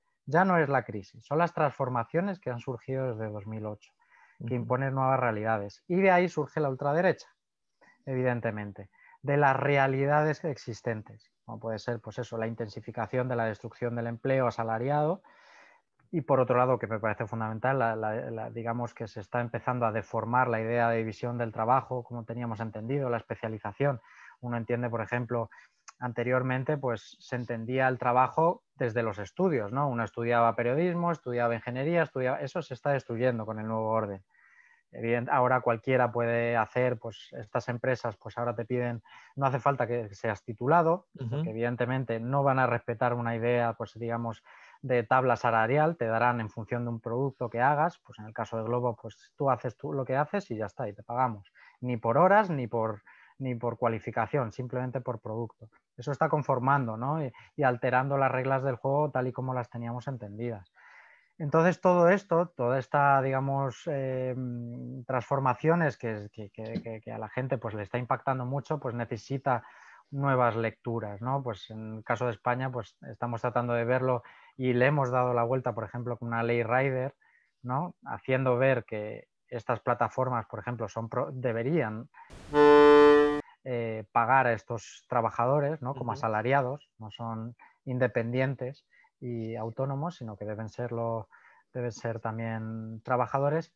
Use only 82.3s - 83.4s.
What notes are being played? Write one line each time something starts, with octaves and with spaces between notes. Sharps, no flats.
D3